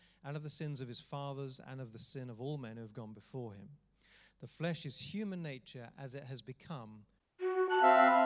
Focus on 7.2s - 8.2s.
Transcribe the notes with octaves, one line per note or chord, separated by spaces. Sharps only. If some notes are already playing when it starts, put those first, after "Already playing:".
F#4
A5 F#6
C4 E5 F5
B5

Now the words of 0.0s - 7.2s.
and of the sins of his fathers and of the sin of all men who have gone before him. The flesh is human nature as it has become